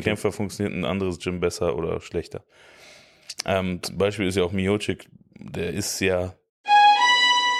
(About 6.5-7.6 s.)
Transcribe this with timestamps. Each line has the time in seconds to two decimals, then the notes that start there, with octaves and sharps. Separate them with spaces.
6.68 G#5
6.99 B5